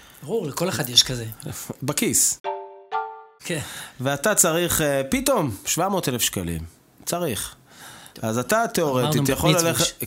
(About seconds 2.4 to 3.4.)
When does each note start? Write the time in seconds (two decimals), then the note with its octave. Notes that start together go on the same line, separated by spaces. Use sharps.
2.44 G4 D5 F5 A5 A#5
2.92 A4 F#5 G5 A5 D6 F6